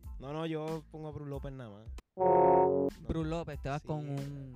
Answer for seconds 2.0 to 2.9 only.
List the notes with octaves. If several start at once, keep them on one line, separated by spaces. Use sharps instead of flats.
F#2 C#3 F3 F#3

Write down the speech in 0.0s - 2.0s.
No, no, yo pongo a Bruce López nada más.